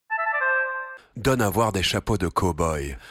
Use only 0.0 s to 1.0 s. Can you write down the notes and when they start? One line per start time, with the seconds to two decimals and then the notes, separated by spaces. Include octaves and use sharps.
0.11 A5
0.18 E5
0.26 A5
0.33 D5
0.41 C5